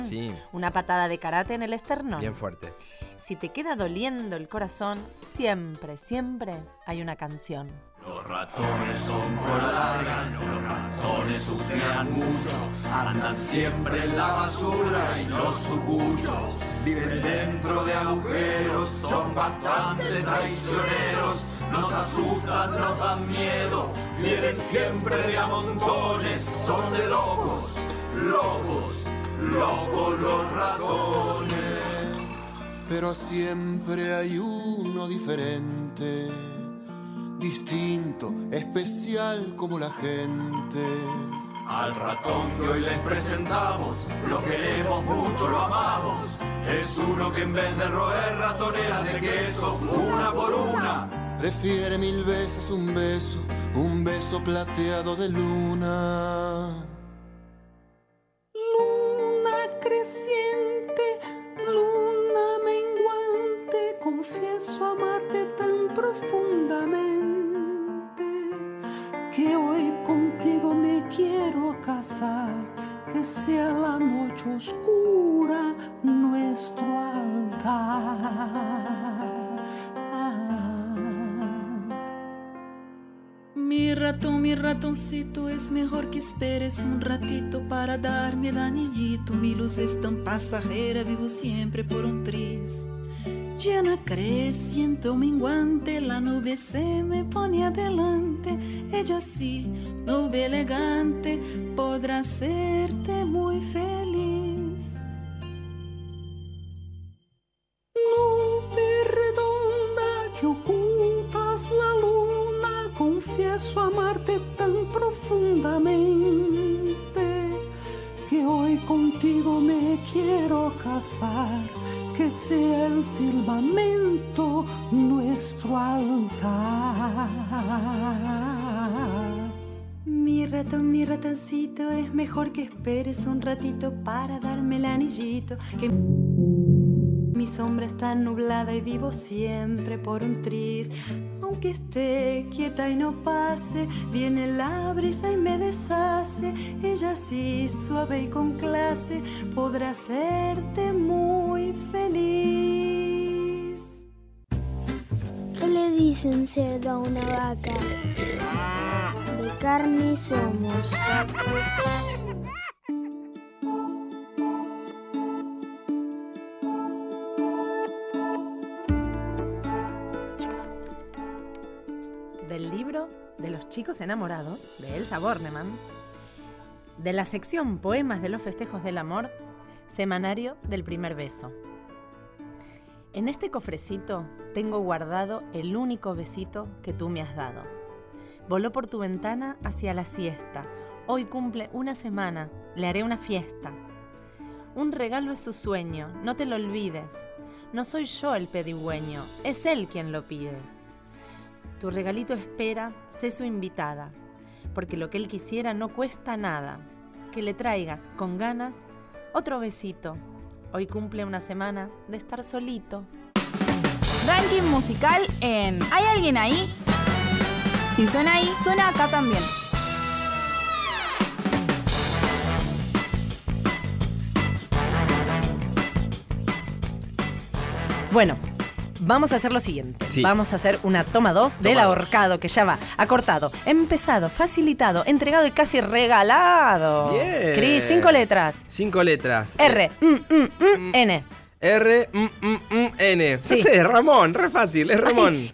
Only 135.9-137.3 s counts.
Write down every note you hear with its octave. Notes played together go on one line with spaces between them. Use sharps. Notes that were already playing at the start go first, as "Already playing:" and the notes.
Already playing: F#1 F#2 F3
C#3
F3
F#1
F#2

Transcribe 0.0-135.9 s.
sí. Una patada de karate en el esternón. Bien fuerte. Si te queda doliendo el corazón, siempre, siempre hay una canción. Los ratones son cola larga, los ratones suspiran mucho, andan siempre en la basura y los sucuchos viven dentro de agujeros, son bastante traicioneros, nos asustan, nos dan miedo, vienen siempre de a montones, son de locos, locos, locos los ratones. pero siempre hay uno diferente, distinto, especial como la gente. Al ratón que hoy les presentamos, lo queremos mucho, lo amamos. Es uno que en vez de roer ratoneras de queso, una por una, Prefiere mil veces un beso, un beso plateado de luna. Luna casar, que sea la noche oscura nuestro altar. Mi ratón, mi ratoncito, es mejor que esperes un ratito para darme el anillito. Mi luz es tan pasajera, vivo siempre por un tris. Llena creciente o menguante, la nube se me pone adelante. Ella sí, nube elegante, podrá hacerte muy feliz. Nube redonda que ocultas la luna, confieso amarte tan profundamente que hoy contigo me quiero casar, que sea el firmamento nuestro altar. Mi ratón, mi ratoncito, es mejor que esperes un ratito para darme el anillito, que